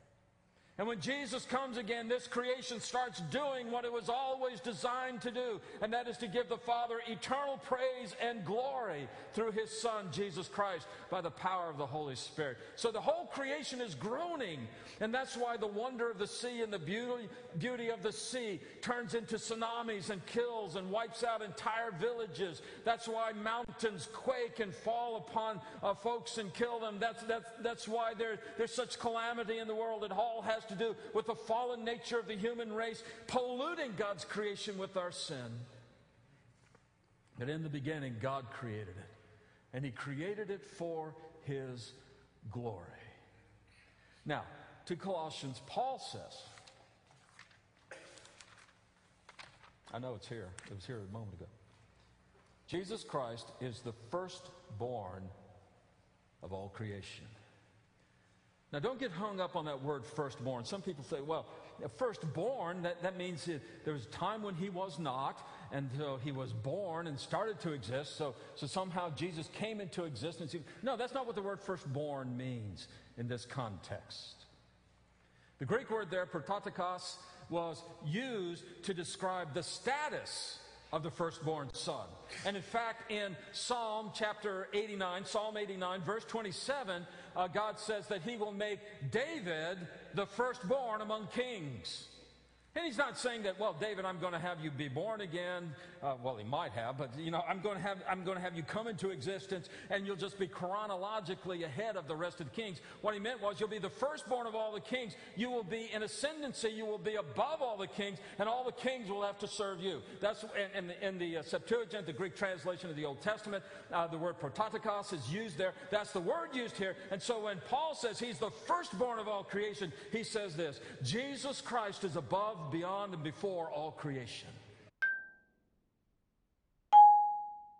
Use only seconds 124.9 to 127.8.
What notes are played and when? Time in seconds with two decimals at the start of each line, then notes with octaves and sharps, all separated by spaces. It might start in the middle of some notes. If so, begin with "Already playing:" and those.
125.02 G6
126.93 G#5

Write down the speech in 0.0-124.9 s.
And when Jesus comes again, this creation starts doing what it was always designed to do, and that is to give the Father eternal praise and glory through his Son, Jesus Christ, by the power of the Holy Spirit. So the whole creation is groaning, and that's why the wonder of the sea and the beauty, beauty of the sea turns into tsunamis and kills and wipes out entire villages. That's why mountains quake and fall upon uh, folks and kill them. That's, that's, that's why there, there's such calamity in the world. It all has to do with the fallen nature of the human race, polluting God's creation with our sin. But in the beginning, God created it, and He created it for His glory. Now, to Colossians, Paul says, I know it's here, it was here a moment ago. Jesus Christ is the firstborn of all creation. Now, don't get hung up on that word firstborn. Some people say, well, firstborn, that, that means it, there was a time when he was not, and so he was born and started to exist, so, so somehow Jesus came into existence. No, that's not what the word firstborn means in this context. The Greek word there, prototokos, was used to describe the status of the firstborn son. And in fact, in Psalm chapter 89, Psalm 89, verse 27, uh, God says that he will make David the firstborn among kings. And he's not saying that, well, David, I'm going to have you be born again. Uh, well, he might have, but you know, I'm going to have I'm going to have you come into existence, and you'll just be chronologically ahead of the rest of the kings. What he meant was, you'll be the firstborn of all the kings. You will be in ascendancy. You will be above all the kings, and all the kings will have to serve you. That's in, the, in the uh, Septuagint, the Greek translation of the Old Testament. Uh, the word prototokos is used there. That's the word used here. And so when Paul says he's the firstborn of all creation, he says this: Jesus Christ is above beyond, and before all creation.